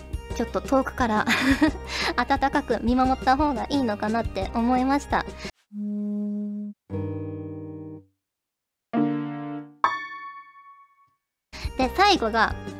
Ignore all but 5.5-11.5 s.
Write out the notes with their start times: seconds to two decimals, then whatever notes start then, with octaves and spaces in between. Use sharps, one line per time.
5.72 G#3
6.90 G2 D#3
8.93 D3 A#3
9.84 C#6 A6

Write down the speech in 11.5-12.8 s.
で、最後が、